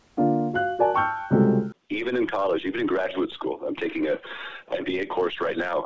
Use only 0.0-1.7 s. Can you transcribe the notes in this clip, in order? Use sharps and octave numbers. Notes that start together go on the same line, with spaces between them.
D3 A#3 D4 F4
F#4 F5 F#6
F#4 A#4 D5 G#5 A5
G5 A5 C#6 E6 F6 G6
C#2 C3 G3 G#3 F#4 A4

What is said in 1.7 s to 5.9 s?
even in college, even in graduate school, I'm taking a MBA course right now.